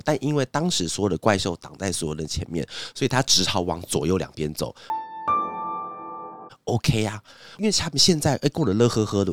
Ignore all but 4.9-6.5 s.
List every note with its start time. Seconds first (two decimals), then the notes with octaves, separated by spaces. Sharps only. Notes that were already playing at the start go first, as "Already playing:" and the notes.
Already playing: A5
5.28 D6